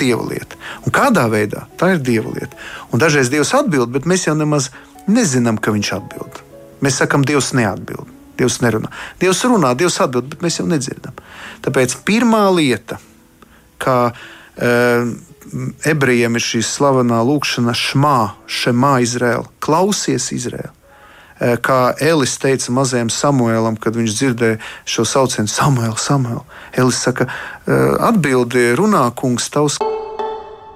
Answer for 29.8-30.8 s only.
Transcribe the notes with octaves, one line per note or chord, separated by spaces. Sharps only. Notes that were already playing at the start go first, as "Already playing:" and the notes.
A4
A4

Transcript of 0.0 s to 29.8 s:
dieva lieta. Un kādā veidā, tā ir dieva lieta. Un dažreiz Dievs atbild, bet mēs jau nemaz nezinām, ka viņš atbild. Mēs sakām, Dievs neatbild. Dievs nerunā. Dievs runā, Dievs atbild, bet mēs jau nedzirdam. Tāpēc pirmā lieta, kā e, ebrejiem ir šī slavenā lūkšana, šmā, šemā Izraēla, klausies Izraēla. Eh, kā Elis teica mazajam Samuēlam, kad viņš dzirdēja šo saucienu Samuēl, Samuēl. Elis saka, eh, atbildi runā, kungs, tavs